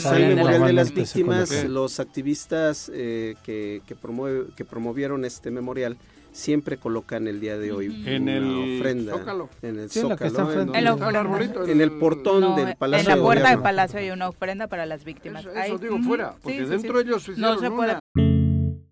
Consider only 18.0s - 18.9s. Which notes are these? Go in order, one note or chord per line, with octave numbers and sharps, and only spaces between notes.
F2 C#3 A3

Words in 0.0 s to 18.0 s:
Bueno, ahí el memorial de las víctimas. Sí. los activistas eh, que, que, promueve- que promovieron este memorial siempre colocan el día de hoy En una el ofrenda Zócalo. en el Sí, la Zócalo, en, En la ¿Dónde está el arbolito? en el portón No, del Palacio en la de puerta del Gobierno. palacio hay una ofrenda para las víctimas. Eso, eso digo Ujú. fuera, Sí, porque sí, sí. dentro ellos no se puede una.